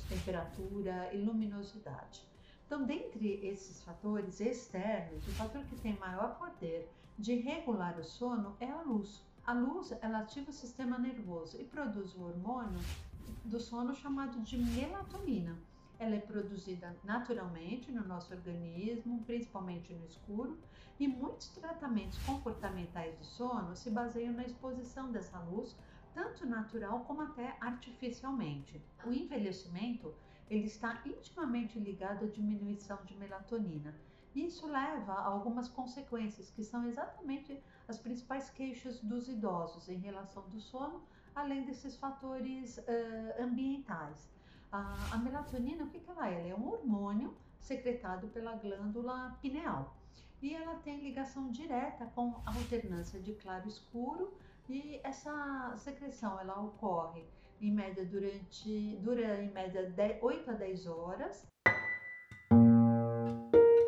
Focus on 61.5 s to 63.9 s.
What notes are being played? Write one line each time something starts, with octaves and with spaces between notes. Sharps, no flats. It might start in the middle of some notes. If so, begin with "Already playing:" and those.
B6
A#2
A#4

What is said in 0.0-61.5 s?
temperatura e luminosidade. Então, dentre esses fatores externos, o fator que tem maior poder de regular o sono é a luz. A luz ela ativa o sistema nervoso e produz o hormônio do sono chamado de melatonina ela é produzida naturalmente no nosso organismo, principalmente no escuro, e muitos tratamentos comportamentais de sono se baseiam na exposição dessa luz, tanto natural como até artificialmente. O envelhecimento ele está intimamente ligado à diminuição de melatonina. E isso leva a algumas consequências, que são exatamente as principais queixas dos idosos em relação do sono, além desses fatores uh, ambientais. A, a melatonina, o que, que ela é? Ela é um hormônio secretado pela glândula pineal e ela tem ligação direta com a alternância de claro escuro e essa secreção ela ocorre em média durante dura em média 10, 8 a 10 horas